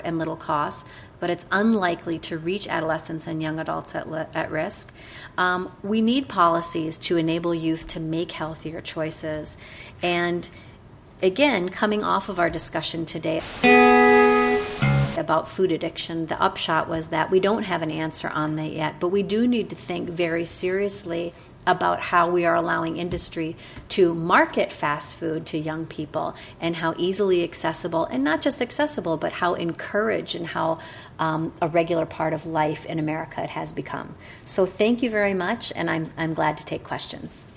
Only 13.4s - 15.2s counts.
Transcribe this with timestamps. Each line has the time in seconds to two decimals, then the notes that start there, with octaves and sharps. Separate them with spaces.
13.64 B3 G#4
14.82 C#2